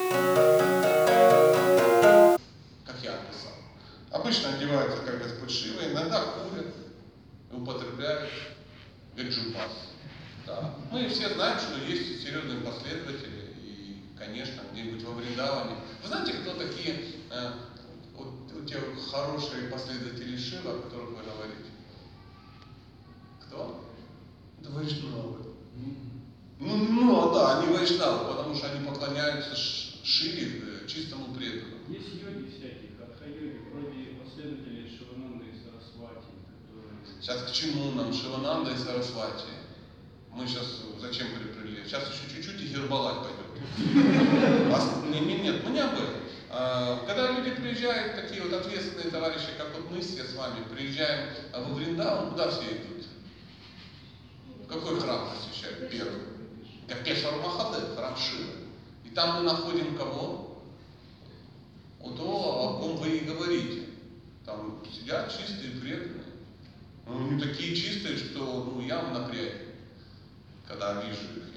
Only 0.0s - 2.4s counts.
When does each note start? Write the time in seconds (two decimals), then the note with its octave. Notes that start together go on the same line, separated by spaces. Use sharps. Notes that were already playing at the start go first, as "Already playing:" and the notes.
Already playing: F#4
0.11 F#3 C#4
0.36 D#3
0.59 F#3 C#4
0.83 D#3 F#4
1.07 F#3 A#3 C#4
1.30 D#3
1.53 F#3 A#3 C#4
1.77 A#2 F4
2.02 F3 G#3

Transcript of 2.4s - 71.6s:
как я описал. Обычно одеваются, как Господь Шива, иногда курят и употребляют гаджупас. Да. Мы все знаем, что есть серьезные последователи, и, конечно, где-нибудь во Вриндаване. Вы знаете, кто такие э, вот, вот те хорошие последователи Шива, о которых вы говорите? Кто? Это вайшнавы. Ну, ну, да, они вайшнавы, потому что они поклоняются Ш- Шиве, э, чистому преданному. Есть йоги всякие, хатха-йоги, вроде последователей Шивананды и Сарасвати, которые... Сейчас к чему нам Шивананда и Сарасвати? Мы сейчас зачем приплели? Сейчас еще чуть-чуть и Гербалайт пойдет. А, не- не- нет, мы не об этом. А, Когда люди приезжают, такие вот ответственные товарищи, как вот мы все с вами, приезжаем а, во Вриндаван, куда все идут? Какой храм посещают первый? Гапешвар Махадев, храм Шивы. И там мы находим кого? Вот то, о ком вы и говорите. Там сидят чистые, преданные. Ну, они такие чистые, что ну, я в напряге, когда вижу их.